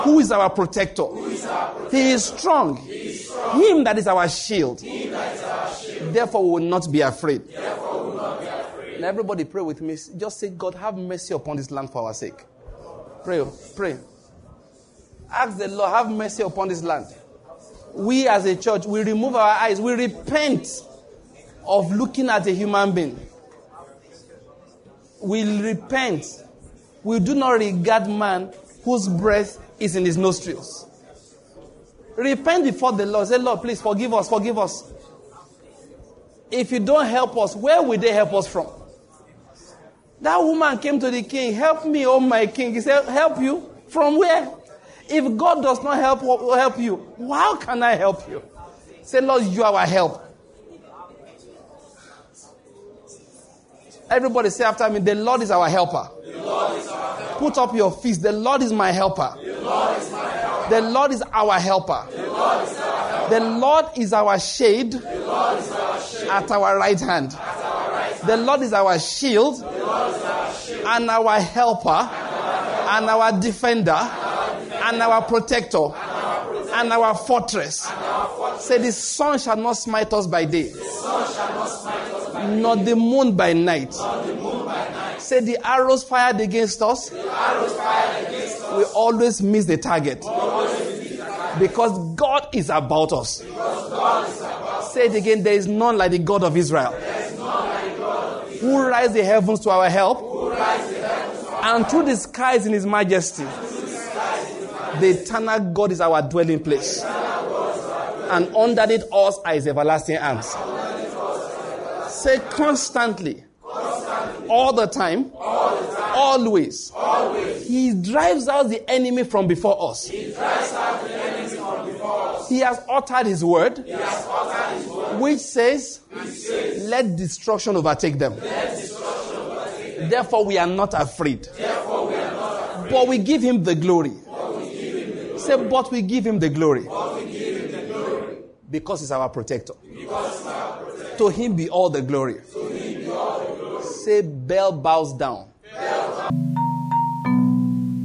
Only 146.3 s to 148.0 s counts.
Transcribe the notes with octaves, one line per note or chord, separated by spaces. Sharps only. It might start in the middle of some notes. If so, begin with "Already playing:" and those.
Already playing: C#3 E3 B3
A#5
A#5
B2 F#3 B3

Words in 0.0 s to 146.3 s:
Who is our protector? Is our protector? He is strong. He is strong. Him that is our shield. Our shield. Therefore, we will not be afraid. Therefore we will not be afraid. And everybody pray with me. Just say, God, have mercy upon this land for our sake. Pray, oh, pray. Ask the Lord, have mercy upon this land. We as a church, we remove our eyes. We repent of looking at a human being. We repent. We do not regard man whose breath is in his nostrils. Repent before the Lord. Say, Lord, please forgive us, forgive us. If you don't help us, where will they help us from? That woman came to the king, help me, oh my king. He said, help you? From where? If God does not help, help you, how can I help you? Say, Lord, you are our help. Everybody say after me, the Lord is our helper. Is our help. Put up your fist. The Lord is my helper. The Lord is my help. The Lord is our helper. The Lord is our help. The Lord is our shade our shield. at our right hand. At our right hand. The Lord is our shield is our shield. and our helper and our defender and our protector and our fortress. Say, the sun shall not smite us by day, sun shall not smite us by nor the moon by night. the moon by night. Say, the arrows fired against us The arrows fired against us will always miss the target always the target. because God is about us. Because God is about Say it again, there is none like the God of Israel There is none like God of Israel. who rise the heavens to our help And through the skies in his majesty. The eternal God is our dwelling place. And under it us are his everlasting arms. Say constantly. All the time. Always. He drives out the enemy from before us. He has uttered his word, which says, Let destruction overtake them. Therefore, we are not afraid. Therefore we are not afraid. But we give him the glory. Say, but we give him the glory. Because he's our protector. To him be all the glory. Say, Bel bows down.